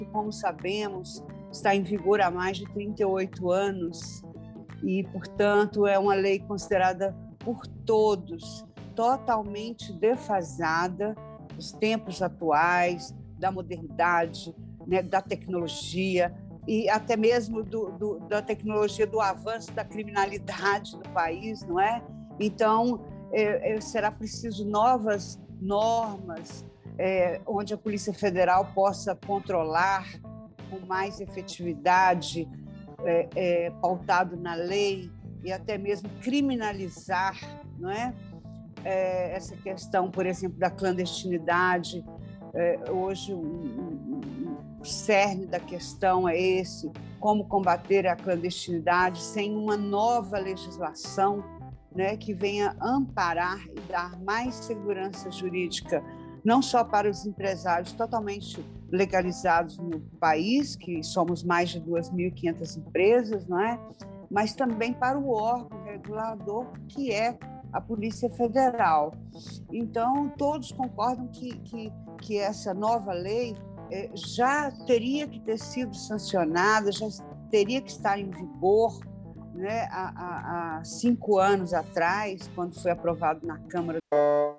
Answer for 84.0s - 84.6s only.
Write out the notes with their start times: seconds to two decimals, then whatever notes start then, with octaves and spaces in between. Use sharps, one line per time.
84.12 D3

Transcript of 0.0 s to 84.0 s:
como sabemos, está em vigor há mais de 38 anos e, portanto, é uma lei considerada por todos totalmente defasada dos tempos atuais, da modernidade, né, da tecnologia e até mesmo do, do, da tecnologia do avanço da criminalidade no país, não é? Então, é, é, será preciso novas normas é, onde a Polícia Federal possa controlar com mais efetividade, é, é, pautado na lei e até mesmo criminalizar, não é? é essa questão, por exemplo, da clandestinidade. hoje, o cerne da questão é esse: como combater a clandestinidade sem uma nova legislação né, que venha amparar e dar mais segurança jurídica, não só para os empresários totalmente legalizados no país, que somos mais de 2.500 empresas, não é? mas também para o órgão regulador, que é a Polícia Federal. Então, todos concordam que, que, que essa nova lei eh, já teria que ter sido sancionada, já teria que estar em vigor, né, há, há, cinco anos atrás, quando foi aprovado na Câmara